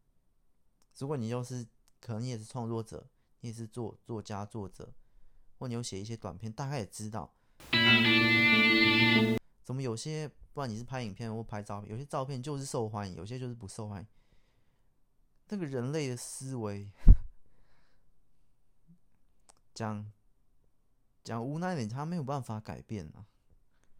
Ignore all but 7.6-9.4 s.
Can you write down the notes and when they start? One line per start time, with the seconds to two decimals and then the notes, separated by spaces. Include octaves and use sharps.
7.73 A#2 E4
7.89 A3
8.05 D4 E4
8.21 A#2
8.36 A#2
8.52 A3
8.69 E4
8.84 A#2
9.00 A#2
9.15 A3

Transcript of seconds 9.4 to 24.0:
怎么有些。不管你是拍影片或拍照片，有些照片就是受欢迎，有些就是不受欢迎。那个人类的思维，讲讲无奈点，他没有办法改变啊。